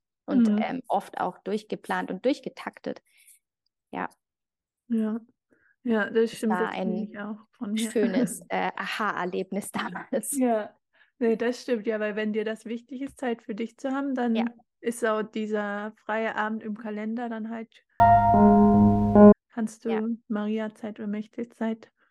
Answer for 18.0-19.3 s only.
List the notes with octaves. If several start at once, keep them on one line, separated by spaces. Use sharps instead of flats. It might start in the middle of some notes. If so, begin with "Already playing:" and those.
Already playing: G#2 F5 A#5
G#3
G#2
G#3